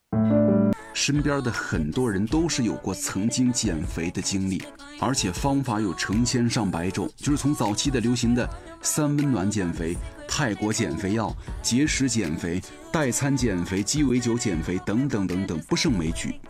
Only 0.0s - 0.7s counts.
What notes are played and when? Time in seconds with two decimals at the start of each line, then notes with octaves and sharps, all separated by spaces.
0.13 A2
0.30 D4
0.48 G3